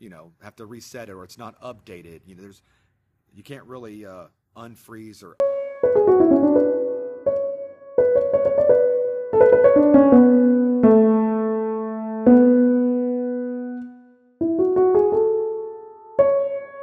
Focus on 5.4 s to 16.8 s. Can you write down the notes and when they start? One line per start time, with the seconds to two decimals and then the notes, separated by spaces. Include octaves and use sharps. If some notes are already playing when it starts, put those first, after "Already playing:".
Already playing: C#5
5.83 B4
5.95 G#4
6.07 F#4
6.20 E4
6.31 C#4
6.43 D4
6.56 B4
7.26 C#5
7.98 B4
8.15 C#5
8.33 C#5
8.45 C#5
8.58 D5
8.69 B4
9.33 A4
9.41 B4
9.52 B4
9.64 C#5
9.76 D4
9.94 C#4
10.12 B3
10.83 A3
12.26 B3
14.41 E4
14.59 F#4
14.76 F#4
14.94 G#4
15.12 A4
16.19 C#5